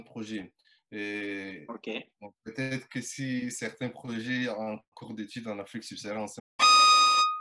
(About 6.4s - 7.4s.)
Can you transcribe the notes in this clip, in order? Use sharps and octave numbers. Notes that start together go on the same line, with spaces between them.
D#6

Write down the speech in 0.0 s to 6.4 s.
projet. Et peut-être que si certains projets en cours d'études en Afrique subsaharienne en ce